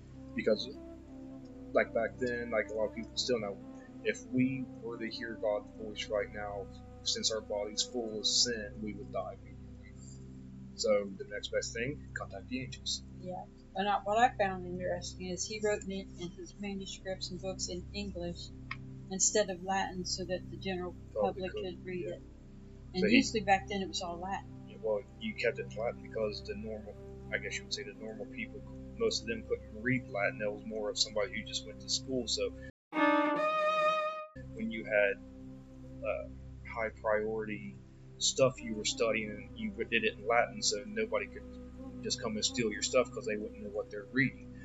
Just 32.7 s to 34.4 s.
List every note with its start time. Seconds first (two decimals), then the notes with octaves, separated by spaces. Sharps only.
32.93 D4 D#4
33.37 D#5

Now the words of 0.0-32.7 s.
because like back then, like a lot of people still know, if we were to hear God's voice right now, since our body's full of sin, we would die immediately. So the next best thing, contact the angels. Yeah. And I- what I found interesting is he wrote it in his manuscripts and books in English instead of Latin so that the general Probably public could, could read yeah. it. And So he- usually back then it was all Latin. well, you kept it Latin because the normal, I guess you would say the normal people, most of them couldn't read Latin. That was more of somebody who just went to school. So